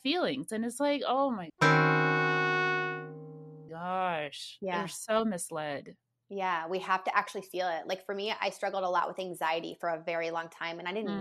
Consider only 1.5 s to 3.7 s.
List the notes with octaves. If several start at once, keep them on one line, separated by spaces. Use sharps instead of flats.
D#3 C4 C#4 F#4 B5 E6 G6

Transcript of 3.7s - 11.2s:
gosh, yeah. they're so misled. Yeah, we have to actually feel it. Like for me, I struggled a lot with anxiety for a very long time and I didn't mm-hmm.